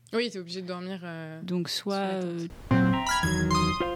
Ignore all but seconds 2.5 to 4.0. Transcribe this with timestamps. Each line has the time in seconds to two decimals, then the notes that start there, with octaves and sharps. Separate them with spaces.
2.71 A#2 F#3 C4
2.93 E5 G5 A#5
3.07 B5 F6 G#6
3.23 E2 D#3 F#3 G#6
3.51 C6 D#6
3.80 F4 C5 F5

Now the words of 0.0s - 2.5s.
Oui, t'es obligé de dormir. euh, Donc, soit euh,